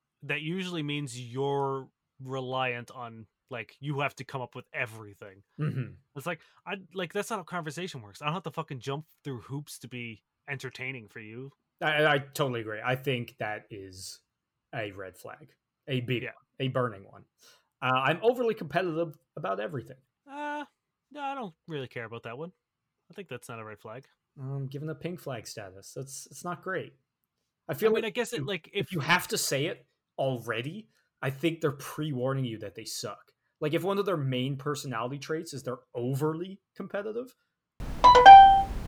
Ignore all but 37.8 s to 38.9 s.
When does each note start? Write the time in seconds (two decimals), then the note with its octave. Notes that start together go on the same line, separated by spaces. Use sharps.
38.04 B5
38.15 B4
38.26 G5